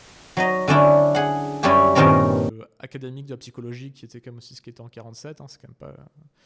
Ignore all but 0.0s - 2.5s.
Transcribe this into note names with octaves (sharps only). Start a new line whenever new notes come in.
F#3 D#4 D#5
D3 C#4 D4 E4
G#4 F#5
F#2 G3 C#4 E4 G4 G#5
G2 A#2 D#3 C4 C#4 A#4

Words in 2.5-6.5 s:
académique de la psychologie qui était comme aussi ce qui était en 47. hein, c'est quand même pas.